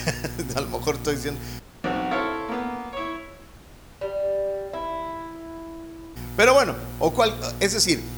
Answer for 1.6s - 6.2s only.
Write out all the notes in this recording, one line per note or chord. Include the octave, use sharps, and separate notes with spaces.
B1 C4 F#4
E4 A4 C5 C#5 F5
A#3 B3
E4 C#5
G3
E4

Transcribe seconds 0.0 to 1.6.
A lo mejor estoy diciendo.